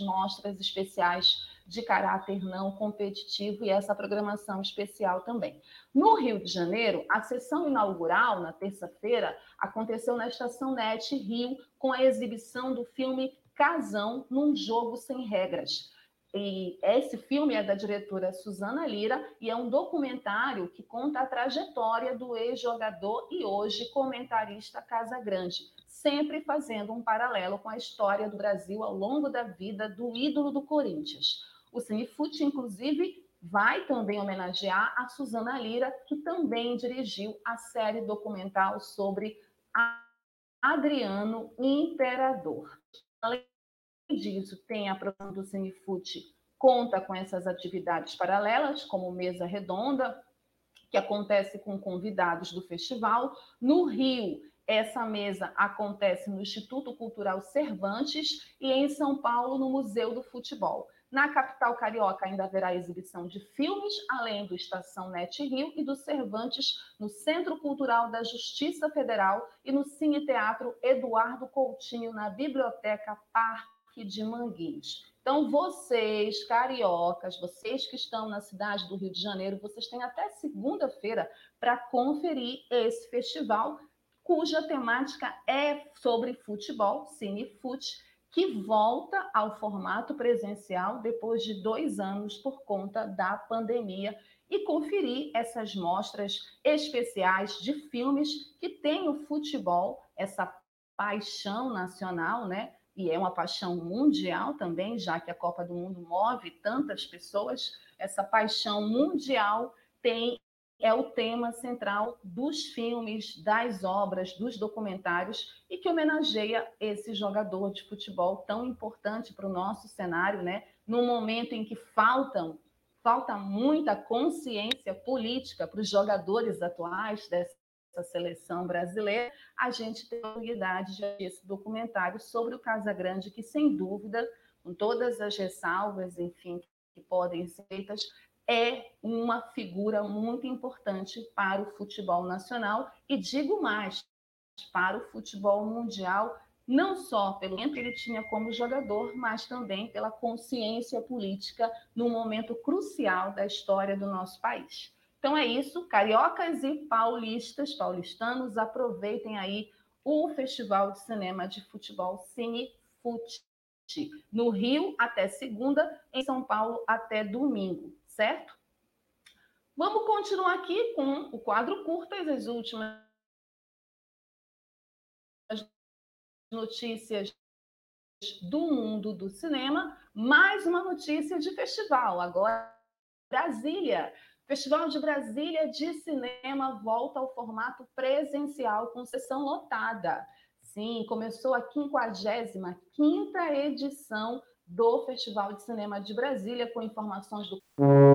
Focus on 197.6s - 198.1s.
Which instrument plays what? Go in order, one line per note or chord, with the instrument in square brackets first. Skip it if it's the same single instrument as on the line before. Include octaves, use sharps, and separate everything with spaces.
[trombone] C#3